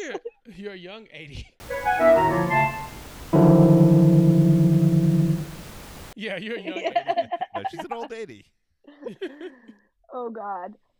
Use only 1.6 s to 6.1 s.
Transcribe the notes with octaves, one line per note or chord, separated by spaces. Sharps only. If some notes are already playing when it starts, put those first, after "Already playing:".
B4 C#5
F#5 G#5
B3 D4 E4 A#4 E5
E2 A2 D#3 F#4 A#5
D3 F3 A#3 E4 F4 C#5
C#3 A3 A5 C6
D3 D#3 F3 F#3 E4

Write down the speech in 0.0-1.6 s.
you're, you're a young 80.